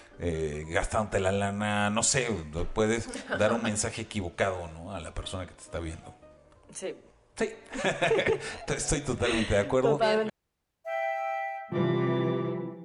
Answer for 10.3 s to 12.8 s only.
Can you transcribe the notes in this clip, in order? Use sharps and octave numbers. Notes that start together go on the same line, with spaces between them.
E5 G5
C3 E3 F3 G3 D6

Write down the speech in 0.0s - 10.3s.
eh, gastándote la lana, no sé, puedes dar un mensaje equivocado, ¿no? A la persona que te está viendo. Sí. Sí, estoy totalmente de acuerdo, Totalmente